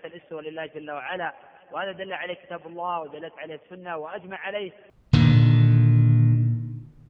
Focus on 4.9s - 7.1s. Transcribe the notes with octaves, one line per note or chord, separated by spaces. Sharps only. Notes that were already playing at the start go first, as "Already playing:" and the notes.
A#2 D3 D#3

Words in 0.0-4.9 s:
الاستواء لله جل وعلا. وهذا دل عليه كتاب الله ودلت عليه السنة وأجمع عليه